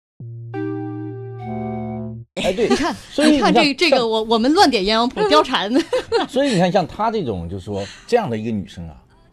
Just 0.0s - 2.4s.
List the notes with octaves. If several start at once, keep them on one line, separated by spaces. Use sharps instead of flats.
A#2
D#4 G4
D2 F#5